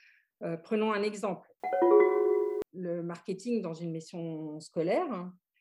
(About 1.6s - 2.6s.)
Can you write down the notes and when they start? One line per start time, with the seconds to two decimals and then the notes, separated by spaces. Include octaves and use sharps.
1.64 F#5
1.73 C#5
1.82 F4
1.91 G#4
2.00 F#4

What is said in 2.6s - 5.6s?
Le marketing dans une mission scolaire hein,